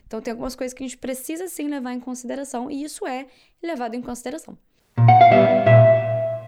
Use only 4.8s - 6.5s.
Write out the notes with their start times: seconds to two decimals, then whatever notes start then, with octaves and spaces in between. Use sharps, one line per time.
4.98 A#2
5.08 F#5
5.21 F5
5.31 G3 B3 E5
5.66 A#2 E5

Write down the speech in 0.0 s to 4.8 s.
Então tem algumas coisas que a gente precisa sim levar em consideração, e isso é levado em consideração.